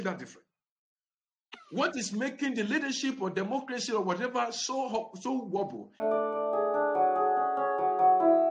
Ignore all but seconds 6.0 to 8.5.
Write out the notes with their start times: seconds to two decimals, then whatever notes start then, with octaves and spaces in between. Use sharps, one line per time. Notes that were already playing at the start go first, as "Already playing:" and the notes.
Already playing: A3 D4
6.11 D5
6.32 D5
6.53 G#4
6.74 D4
6.95 F#3
7.15 G#4
7.37 C#4
7.57 C#4
7.78 F#3
7.99 F#3
8.20 E4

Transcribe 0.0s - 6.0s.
that difference? What is making the leadership or democracy or whatever so so wobble,